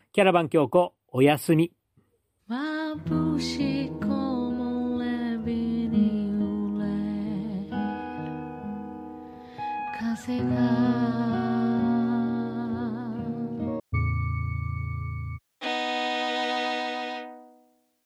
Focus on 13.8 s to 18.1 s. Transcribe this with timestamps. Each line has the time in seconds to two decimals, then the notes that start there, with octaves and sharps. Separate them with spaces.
13.92 E2 A2 C#3 D6 C#7
15.61 B3 D#4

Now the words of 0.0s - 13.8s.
キャラバン京子、おやすみ。眩しい風が。